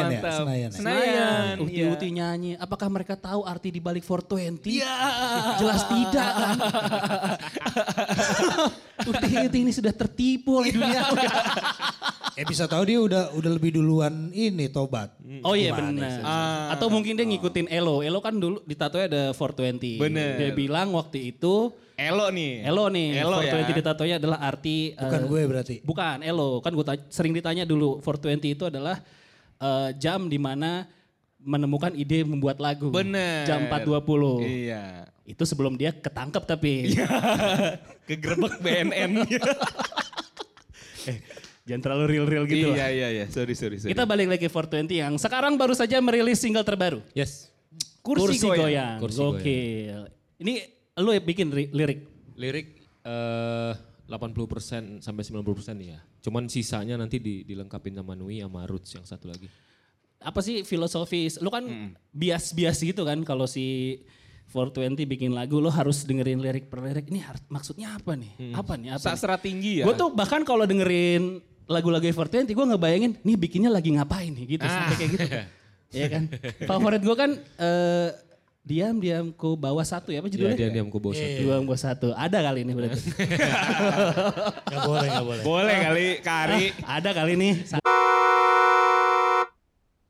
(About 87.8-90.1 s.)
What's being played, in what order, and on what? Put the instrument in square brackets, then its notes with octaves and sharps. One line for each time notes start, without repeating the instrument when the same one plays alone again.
[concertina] F#4 A#4 B4 C6 D6 E6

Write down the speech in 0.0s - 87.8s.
mantap. Senayan. ya? Senayan Uhti iya. uhti nyanyi. Apakah mereka tahu arti di balik 420? Iya. Jelas tidak kan. uhti uhti ini sudah tertipu oleh dunia. Eh bisa tahu dia udah udah lebih duluan ini tobat. Oh iya benar. sih? Atau mungkin dia ngikutin Elo. Elo kan dulu ditatonya ada 420. Bener. Dia bilang waktu itu Elo nih Elo nih. Elo ya 420 ditatonya adalah arti Bukan eh, gue berarti. Bukan Elo. Kan gue sering ditanya dulu 420 itu adalah eh, jam di mana menemukan ide membuat lagu. Bener Jam 4.20. Iya Itu sebelum dia ketangkep tapi. Kegerebek BNN eh, jangan terlalu real-real gitu Iya lah. iya iya Sorry sorry sorry Kita balik lagi 420 yang sekarang baru saja merilis single terbaru. Yes. Kursi, Kursi goyang. goyang. Kursi Gokil. Ini lu yang bikin ri- lirik. Lirik eh 80% sampai 90% ya. Cuman sisanya nanti di, dilengkapin sama Nui sama Roots yang satu lagi. Apa sih filosofis? Lu kan bias-bias gitu kan kalau si 420 bikin lagu lo harus dengerin lirik per lirik. Ini har- maksudnya apa nih? Apa nih? Apa? Sastra tinggi ya Gue tuh bahkan kalau dengerin lagu-lagu 420 gue ngebayangin nih bikinnya lagi ngapain nih gitu sampai kayak gitu. Iya kan? Favorit gue kan eh diam diamku bawah satu ya apa Iya, judulnya? dia diam ku bosan. Diam bawah satu. Ada kali ini berarti. Gak boleh gak boleh. Boleh kali Kari Ada kali nih. Satu.